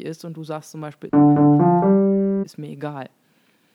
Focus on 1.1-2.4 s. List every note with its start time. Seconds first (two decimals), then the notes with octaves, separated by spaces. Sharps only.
1.13 D3
1.36 D3
1.59 F3
1.82 G3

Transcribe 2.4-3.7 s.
ist mir egal.